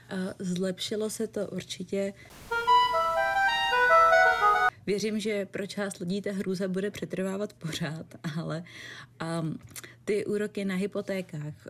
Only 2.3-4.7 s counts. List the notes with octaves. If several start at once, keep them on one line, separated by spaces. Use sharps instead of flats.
A#4
B5
E5
G5
G5
A#5
B4
E5
F#5
A#4
G#4
F#5